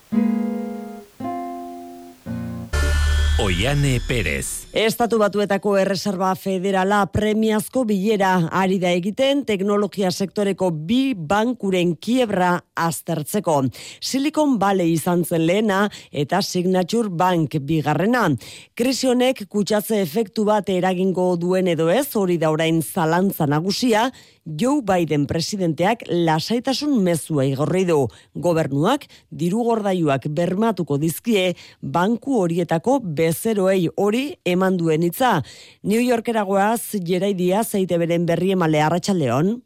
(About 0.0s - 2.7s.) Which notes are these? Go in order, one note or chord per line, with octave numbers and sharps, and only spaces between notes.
G#3 A#3 G#4 B4
C4 F4
F2 A#2